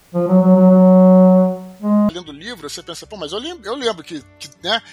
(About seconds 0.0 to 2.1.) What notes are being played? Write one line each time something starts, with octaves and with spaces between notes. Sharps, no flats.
F3
F#3
F#3
F#3
F#3
G#3